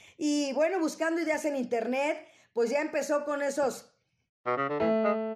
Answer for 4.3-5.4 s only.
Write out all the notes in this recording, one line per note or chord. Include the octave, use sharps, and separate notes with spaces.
B2
C#3
D3
E3 A3
G#3